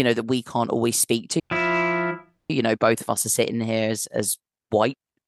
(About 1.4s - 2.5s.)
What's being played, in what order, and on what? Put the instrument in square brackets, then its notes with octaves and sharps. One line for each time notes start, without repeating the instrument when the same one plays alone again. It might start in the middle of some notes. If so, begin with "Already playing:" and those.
[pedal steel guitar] F3 E4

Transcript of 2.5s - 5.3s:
You know, both of us are sitting here as as white,